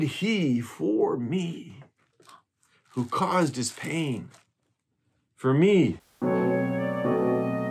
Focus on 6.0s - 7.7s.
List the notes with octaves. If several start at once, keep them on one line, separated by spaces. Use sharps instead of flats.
B2 F#3 A3 C4 C#5
C#5
D5
D5
B2 F#3 A3 C4 D#5